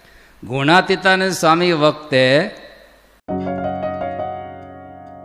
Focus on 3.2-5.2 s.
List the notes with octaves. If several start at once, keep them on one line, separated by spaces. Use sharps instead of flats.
F#2 C#3 F#3 D#5 F#5
C#5 F5
F5
D#5 F#5
D#5 F#5
C#5 F5
D#5 F#5